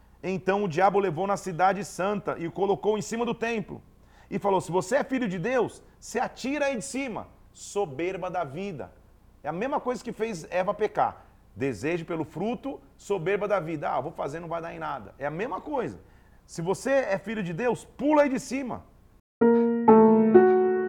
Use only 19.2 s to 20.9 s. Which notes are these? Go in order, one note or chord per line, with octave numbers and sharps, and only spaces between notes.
A#3 A#4
A3 A4
F#4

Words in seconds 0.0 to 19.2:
Então o diabo levou na cidade santa e o colocou em cima do templo. E falou: Se você é filho de Deus, se atira aí de cima. Soberba da vida. É a mesma coisa que fez Eva pecar. Desejo pelo fruto, soberba da vida. Ah, vou fazer, não vai dar em nada. É a mesma coisa. Se você é filho de Deus, pula aí de cima.